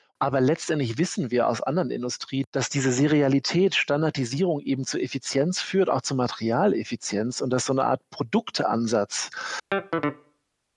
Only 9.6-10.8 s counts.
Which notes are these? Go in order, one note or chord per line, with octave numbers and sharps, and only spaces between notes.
G3
E3
D3